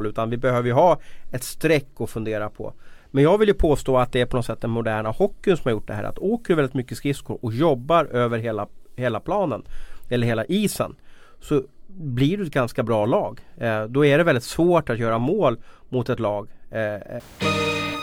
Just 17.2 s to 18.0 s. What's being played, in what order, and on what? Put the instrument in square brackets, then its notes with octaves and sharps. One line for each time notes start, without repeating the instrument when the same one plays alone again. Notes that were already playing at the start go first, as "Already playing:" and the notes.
[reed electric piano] G2 D#3 D#5 [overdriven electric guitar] D4 D#4 [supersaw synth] A#4 [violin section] D#6